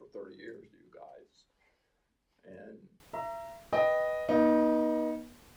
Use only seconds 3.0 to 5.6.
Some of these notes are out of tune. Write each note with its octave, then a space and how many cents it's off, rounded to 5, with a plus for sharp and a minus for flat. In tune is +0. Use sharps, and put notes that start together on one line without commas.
E5 +35 A#5 +0
B4 +0 D#5 +0 G5 +10
B3 -40 D#4 +5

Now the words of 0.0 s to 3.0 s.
for 30 years to you guys, and